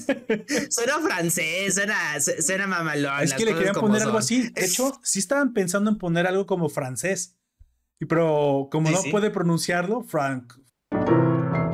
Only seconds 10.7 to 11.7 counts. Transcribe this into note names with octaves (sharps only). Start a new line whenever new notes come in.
B1 A2 D4
A2 C3 E3 E4 F4 A#4
E1 E5 C7